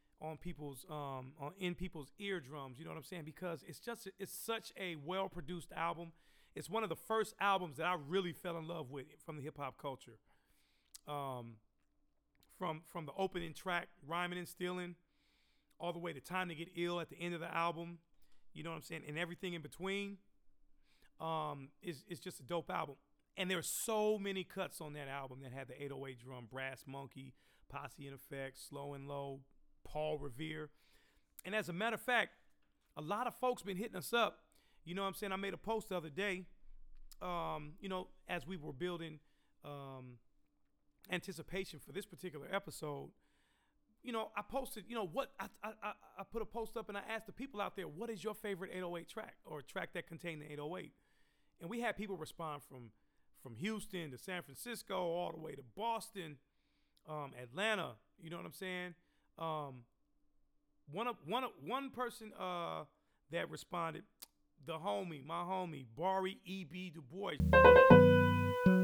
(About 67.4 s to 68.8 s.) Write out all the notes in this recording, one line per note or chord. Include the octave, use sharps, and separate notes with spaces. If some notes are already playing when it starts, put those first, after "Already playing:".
Already playing: D#2 D#3 F#3
C5
B4
C5
G2 D#3 F#3 B3 B4
F#3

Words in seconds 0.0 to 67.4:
on people's um on in people's eardrums. You know what I'm saying? Because it's just it's such a well produced album. It's one of the first albums that I really fell in love with from the hip hop culture. Um, from from the opening track, rhyming and stealing, all the way to Time to Get Ill at the end of the album. You know what I'm saying? And everything in between um, is is just a dope album. And there are so many cuts on that album that had the 808 drum, Brass Monkey, Posse in Effect, Slow and Low, Paul Revere. And as a matter of fact, a lot of folks been hitting us up. You know what I'm saying? I made a post the other day, um, you know, as we were building um, anticipation for this particular episode. You know, I posted, you know, what I, I, I put a post up and I asked the people out there, what is your favorite 808 track or track that contained the 808? And we had people respond from from Houston to San Francisco, all the way to Boston, um, Atlanta. You know what I'm saying? Um, one of one of one person uh, that responded, the homie, my homie, Bari E.B. Du Bois.